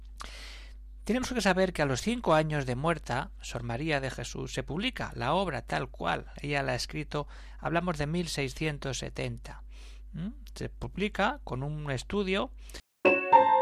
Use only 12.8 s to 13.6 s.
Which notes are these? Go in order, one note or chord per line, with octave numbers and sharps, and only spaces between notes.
F#4 C#5 E7
C5 A5 A#5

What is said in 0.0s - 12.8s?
Tenemos que saber que a los cinco años de muerta, Sor María de Jesús se publica la obra tal cual ella la ha escrito, hablamos de 1670. Se publica con un estudio